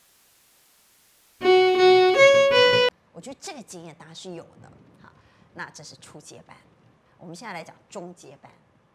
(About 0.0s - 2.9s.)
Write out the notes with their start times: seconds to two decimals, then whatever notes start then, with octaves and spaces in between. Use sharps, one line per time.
1.42 F#4
1.78 F#4
2.17 C#5
2.52 B4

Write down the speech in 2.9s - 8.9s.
我觉得这个经验大家是有的。好，那这是初阶班，我们现在来讲中阶班。